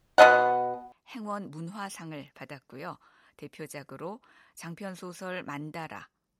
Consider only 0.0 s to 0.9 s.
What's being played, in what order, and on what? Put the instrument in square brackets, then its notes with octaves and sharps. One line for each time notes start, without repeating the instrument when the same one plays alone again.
[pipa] B2 D4 D#5 F#5